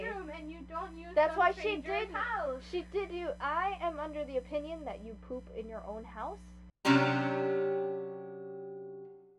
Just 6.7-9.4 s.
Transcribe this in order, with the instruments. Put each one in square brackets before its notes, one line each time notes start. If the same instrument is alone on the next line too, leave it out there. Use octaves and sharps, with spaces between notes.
[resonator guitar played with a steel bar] C3 F#3 C#4 D4 G4 A#5